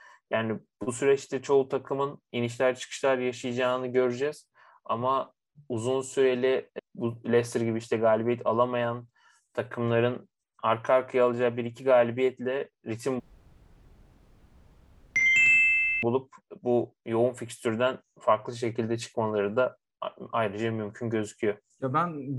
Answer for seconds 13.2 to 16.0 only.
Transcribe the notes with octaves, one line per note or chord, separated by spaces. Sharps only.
C7
G7
E7
E7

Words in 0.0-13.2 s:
Yani bu süreçte çoğu takımın inişler çıkışlar yaşayacağını göreceğiz. Ama uzun süreli bu Leicester gibi işte galibiyet alamayan takımların arka arkaya alacağı bir iki galibiyetle ritim